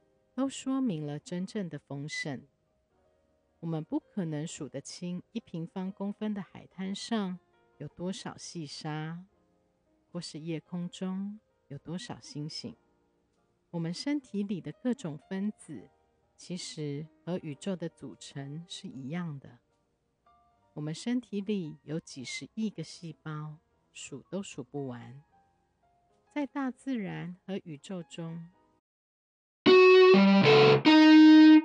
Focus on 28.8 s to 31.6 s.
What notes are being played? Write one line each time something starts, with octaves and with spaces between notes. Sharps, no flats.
F#4
G3
C#2 A4
D#4 A#5